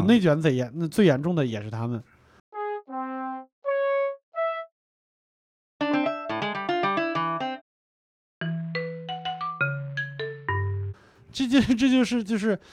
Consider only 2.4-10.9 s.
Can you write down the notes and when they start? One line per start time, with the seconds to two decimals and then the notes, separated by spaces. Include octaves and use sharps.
2.54 G#4
2.90 C4
3.66 C#5
4.36 E5
5.81 D4
5.93 C4
6.06 E5
6.29 A2
6.42 G#3
6.55 G3
6.69 F4
6.83 G3
6.97 E4
7.15 E3
7.40 C4
8.41 E3
8.75 B4
9.09 F#5
9.25 F#5
9.41 D6
9.61 C#3
9.97 G#6
10.20 A4
10.49 G2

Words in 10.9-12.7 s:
这就这就是就是